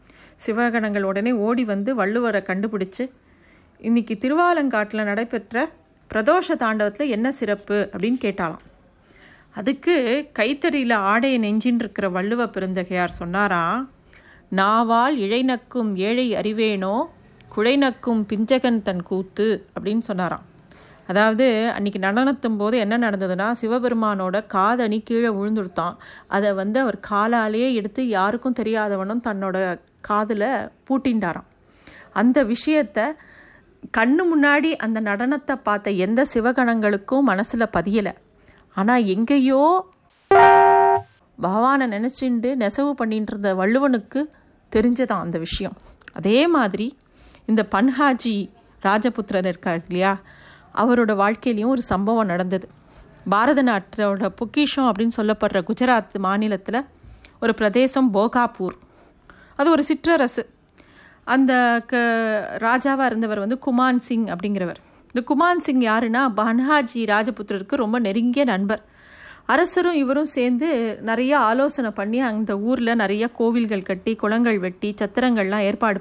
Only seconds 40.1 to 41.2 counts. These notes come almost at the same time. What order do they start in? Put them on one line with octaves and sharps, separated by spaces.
G4 F5 A#5 G5